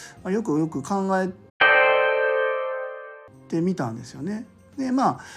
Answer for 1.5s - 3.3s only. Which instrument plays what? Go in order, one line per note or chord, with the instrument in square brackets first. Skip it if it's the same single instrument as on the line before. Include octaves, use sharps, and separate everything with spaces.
[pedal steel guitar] A4 C5 D5 D#5 G5